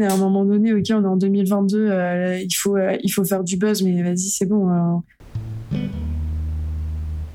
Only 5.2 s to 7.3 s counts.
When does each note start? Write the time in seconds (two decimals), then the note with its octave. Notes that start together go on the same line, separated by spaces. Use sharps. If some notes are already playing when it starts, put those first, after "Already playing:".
5.35 A2
5.71 D3 G3 G#3 B3
5.93 D#2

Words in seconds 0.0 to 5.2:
et à un moment donné ok on est en 2022 euh, il faut euh, il faut faire du buzz mais vas-y c'est bon euh,